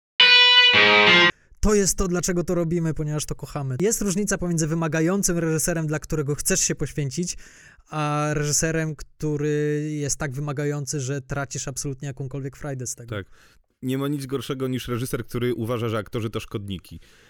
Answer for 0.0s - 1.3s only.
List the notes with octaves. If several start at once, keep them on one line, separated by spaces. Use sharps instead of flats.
B4
G#2
F3